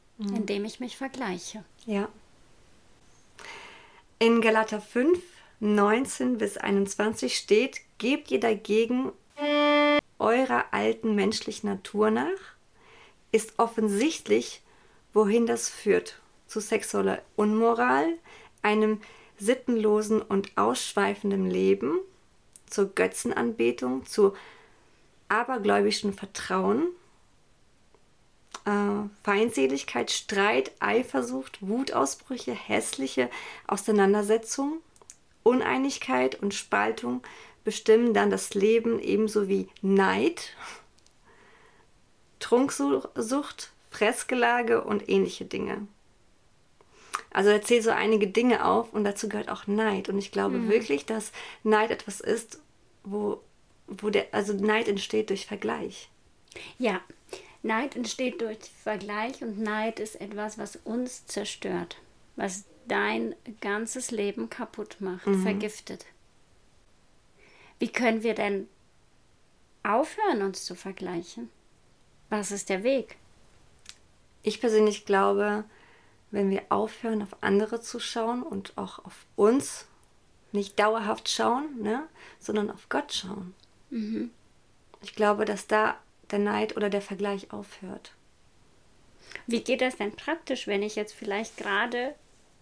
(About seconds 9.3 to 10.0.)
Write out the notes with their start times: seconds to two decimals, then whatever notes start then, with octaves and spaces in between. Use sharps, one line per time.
9.41 D4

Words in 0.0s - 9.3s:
Mhm. indem ich mich vergleiche. Ja. In Galater 5, 19 bis 21 steht, gebt ihr dagegen